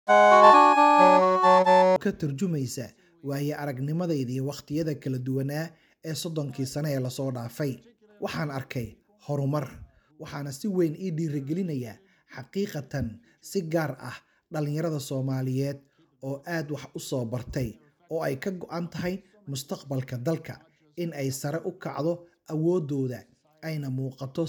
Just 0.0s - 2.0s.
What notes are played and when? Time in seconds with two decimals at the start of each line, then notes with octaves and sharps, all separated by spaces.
0.09 G#3 F#5
0.31 F#4
0.43 A5
0.53 D4 G#5
0.77 D4
0.99 F#3
1.21 F#4
1.43 F#3 A5
1.66 F#3 A5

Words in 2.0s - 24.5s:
ka turjumaysa waaye aragnimadaydii wakhtiyada kala duwanaa ee soddonkii sane ee la soo dhaafay. Waxaan arkay horumar waxaana si weyn ii dhiiragelinayaa xaqiiqatan si gaar ah dhallinyarada soomaaliyeed oo aad wax u soo bartay oo ay ka go-an tahay mustaqbalka dalka in ay sare u kacdo awooddooda ayna muuqato